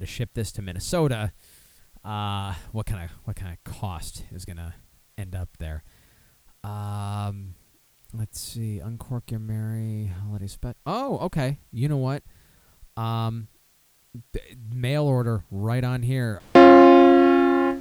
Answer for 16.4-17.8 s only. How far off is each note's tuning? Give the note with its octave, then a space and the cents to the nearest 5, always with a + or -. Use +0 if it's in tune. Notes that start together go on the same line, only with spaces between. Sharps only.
C#4 -35 F4 +0